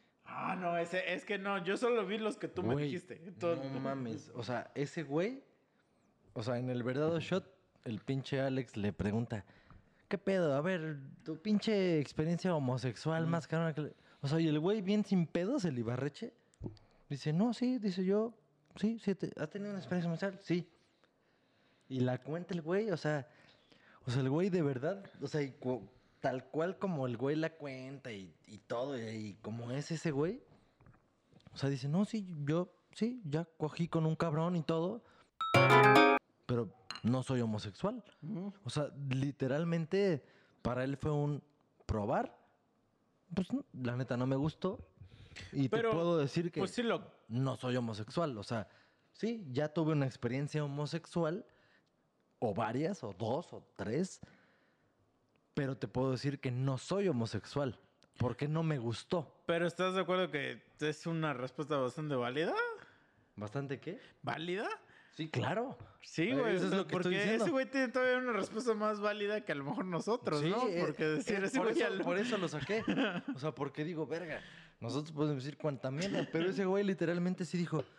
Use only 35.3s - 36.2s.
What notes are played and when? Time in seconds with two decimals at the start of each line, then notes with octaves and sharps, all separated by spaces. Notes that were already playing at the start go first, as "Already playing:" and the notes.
35.41 E6
35.54 C3 F4 C#5 F5 D7
35.70 A3 B3 F4 G#4 D#6
35.83 G#3 G#5 G6
35.95 D#4 C#5 F5 D6 D#7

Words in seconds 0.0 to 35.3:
Ah, no, ese, es que no, yo solo vi los que tú me dijiste. Entonces- No mames. O sea, ese güey. O sea, en el verdadero shot, el pinche Alex le pregunta: ¿Qué pedo? A ver, tu pinche experiencia homosexual más cabrona que. le-". O sea, y el güey, bien sin pedos, el Ibarreche, dice: No, sí, dice yo. Sí, sí, te- ¿has tenido una experiencia homosexual? Sí. Y la cuenta el güey, o sea. O sea, el güey de verdad, o sea, y tal cual como el güey la cuenta y, y todo, y, y como es ese güey. O sea, dice, no, sí, yo, sí, ya cogí con un cabrón y todo,